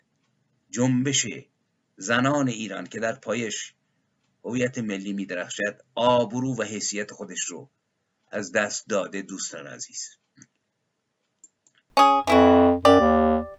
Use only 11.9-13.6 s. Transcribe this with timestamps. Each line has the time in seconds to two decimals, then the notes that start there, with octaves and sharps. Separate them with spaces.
11.97 C#4 G#4
12.27 F2 E3 E4 F#4
12.85 F#2 G4 D5
13.00 D#2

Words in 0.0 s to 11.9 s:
جنبش زنان ایران که در پایش هویت ملی میدرخشد آبرو و حیثیت خودش رو از دست داده دوستان عزیز.